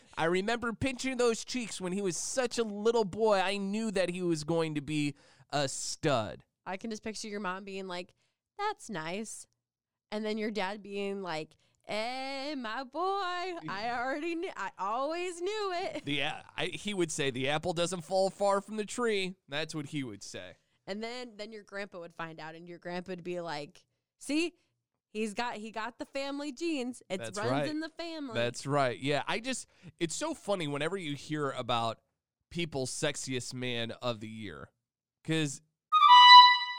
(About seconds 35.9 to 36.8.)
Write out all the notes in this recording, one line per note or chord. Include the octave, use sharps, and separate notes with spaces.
D#6
D6
B5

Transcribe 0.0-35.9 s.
I remember pinching those cheeks when he was such a little boy. I knew that he was going to be a stud. I can just picture your mom being like, "That's nice," and then your dad being like, "Hey, my boy, I already knew. I always knew it." The a- I, he would say the apple doesn't fall far from the tree. That's what he would say. And then then your grandpa would find out, and your grandpa would be like, "See, he's got he got the family genes. It runs right. in the family." That's right. Yeah, I just it's so funny whenever you hear about people's sexiest man of the year cuz